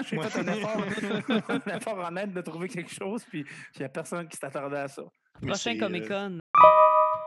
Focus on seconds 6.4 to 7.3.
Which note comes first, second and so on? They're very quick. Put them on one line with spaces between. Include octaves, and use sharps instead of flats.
D6 D#6 B5 D#5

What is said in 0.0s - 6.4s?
J'ai Ouais. fait un effort, un effort en aide de trouver quelque chose, puis il n'y a personne qui s'attendait à ça. Mais Prochain c'est, Comic euh, Con.